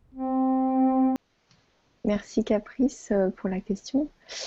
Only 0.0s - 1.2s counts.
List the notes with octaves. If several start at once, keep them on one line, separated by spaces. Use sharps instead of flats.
C4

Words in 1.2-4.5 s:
Merci Caprice euh, pour la question.